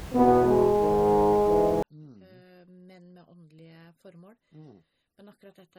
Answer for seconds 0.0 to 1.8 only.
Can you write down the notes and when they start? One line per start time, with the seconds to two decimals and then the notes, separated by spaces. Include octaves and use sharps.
0.14 E2 B2 B3
0.46 G#3
0.78 G#2 D#3
1.44 G#2 E3